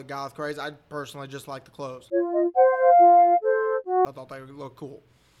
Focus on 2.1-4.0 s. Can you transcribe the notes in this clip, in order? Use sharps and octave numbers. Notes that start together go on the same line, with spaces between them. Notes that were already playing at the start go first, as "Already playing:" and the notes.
F4 C#5
D#5
C5 F#5
F#5
F5
F4
A4 C5
F#4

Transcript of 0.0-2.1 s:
goth craze. I personally just liked the clothes.